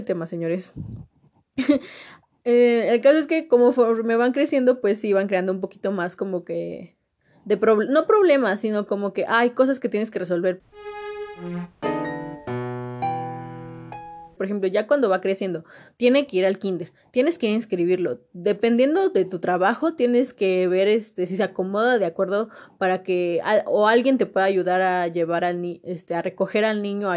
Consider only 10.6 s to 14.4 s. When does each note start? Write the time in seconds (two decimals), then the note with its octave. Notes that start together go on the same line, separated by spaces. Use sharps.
10.71 G#4
11.34 F3
11.83 D3 E3 B3 D#4 G#4 A4 D5 D#5
12.04 A#6
12.47 B2 F#4
13.02 E3 G5
13.92 G#5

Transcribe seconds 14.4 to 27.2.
Por ejemplo, ya cuando va creciendo, tiene que ir al kinder, tienes que inscribirlo. Dependiendo de tu trabajo, tienes que ver este si se acomoda de acuerdo para que o alguien te pueda ayudar a llevar al ni este a recoger al niño, a